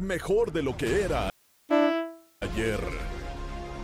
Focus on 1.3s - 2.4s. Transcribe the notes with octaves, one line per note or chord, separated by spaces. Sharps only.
D4 E4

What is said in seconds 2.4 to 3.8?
ayer.